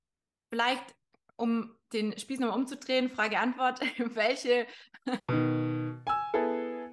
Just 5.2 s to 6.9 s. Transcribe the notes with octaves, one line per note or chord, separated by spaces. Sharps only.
B2 D#3
G#5 E6
B3 E4 G#4 A4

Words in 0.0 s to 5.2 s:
vielleicht um den Spieß nochmal umzudrehen, Frage-Antwort, welche,